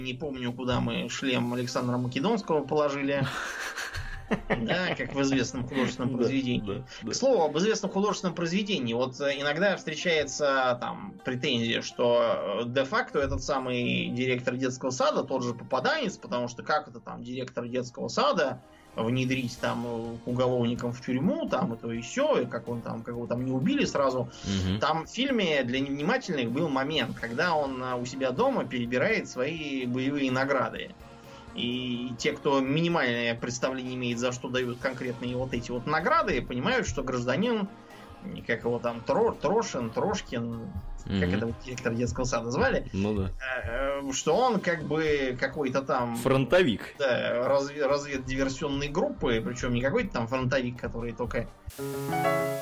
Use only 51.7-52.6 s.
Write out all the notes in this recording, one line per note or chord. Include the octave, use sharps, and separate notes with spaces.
C#3
C#3
E3 F#5
C#3 C#5 E5
C#3